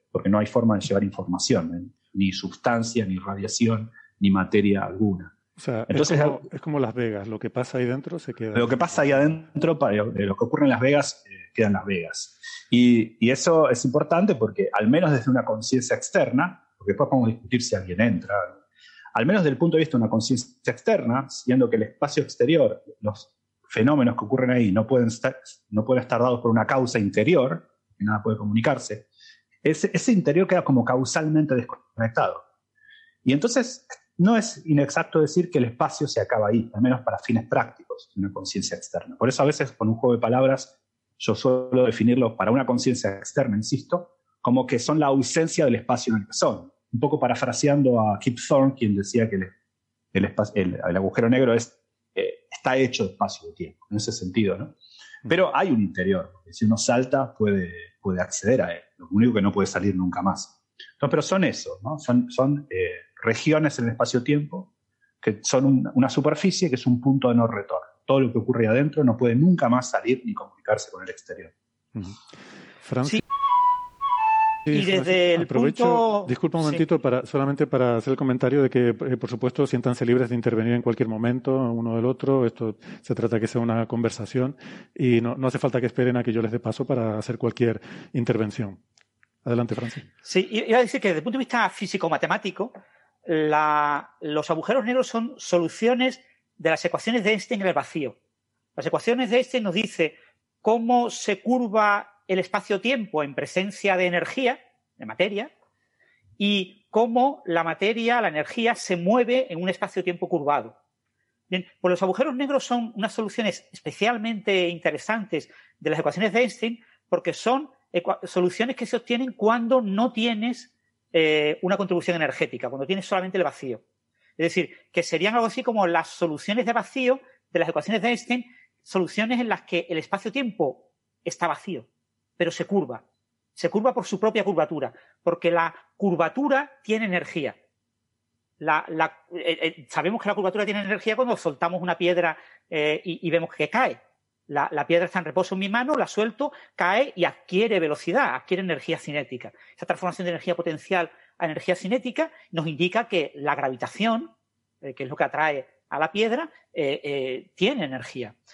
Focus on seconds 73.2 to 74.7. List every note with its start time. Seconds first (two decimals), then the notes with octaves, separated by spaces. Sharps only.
73.30 C#6
73.41 C#6
73.48 B5
74.01 C#6
74.09 B5
74.16 A5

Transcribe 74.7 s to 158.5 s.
y desde el aprovecho, disculpa un momentito para, solamente para hacer el comentario de que, eh, por supuesto, siéntanse libres de intervenir en cualquier momento, uno del otro. Esto se trata de que sea una conversación y no, no hace falta que esperen a que yo les dé paso para hacer cualquier intervención. Adelante, Francis. Sí, iba a decir que desde el punto de vista físico-matemático, los agujeros negros son soluciones de las ecuaciones de Einstein en el vacío. Las ecuaciones de Einstein nos dicen cómo se curva el espacio-tiempo en presencia de energía, de materia, y cómo la materia, la energía, se mueve en un espacio-tiempo curvado. Bien, pues los agujeros negros son unas soluciones especialmente interesantes de las ecuaciones de Einstein porque son soluciones que se obtienen cuando no tienes eh, una contribución energética, cuando tienes solamente el vacío. Es decir, que serían algo así como las soluciones de vacío de las ecuaciones de Einstein, soluciones en las que el espacio-tiempo está vacío, pero se curva. Se curva por su propia curvatura, porque la curvatura tiene energía. Eh, eh, sabemos que la curvatura tiene energía cuando soltamos una piedra y, vemos que cae. La, piedra está en reposo en mi mano, la suelto, cae y adquiere velocidad, adquiere energía cinética. Esa transformación de energía potencial a energía cinética nos indica que la gravitación, eh, que es lo que atrae a la piedra, eh, eh, tiene energía.